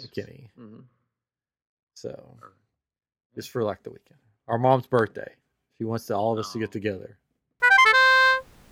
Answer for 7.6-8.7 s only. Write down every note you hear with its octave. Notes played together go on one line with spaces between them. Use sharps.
B4
G5
C6
A4
C5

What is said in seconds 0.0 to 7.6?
McKinney. Mhm. So Or- just for like the weekend. Our mom's birthday. She wants to all of us to get Oh. together.